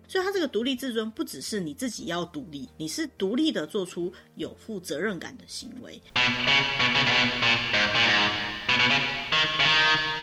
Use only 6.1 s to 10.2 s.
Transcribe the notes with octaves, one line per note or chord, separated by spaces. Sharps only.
B2
C#3
B2
C#3
A#2
B2
A#2
G#2
A#2
G#2
B2
B2
C#3
D#3
C#3
D#3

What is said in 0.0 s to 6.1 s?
所以，他这个独立自尊不只是你自己要独立，你是独立的做出有负责任感的行为。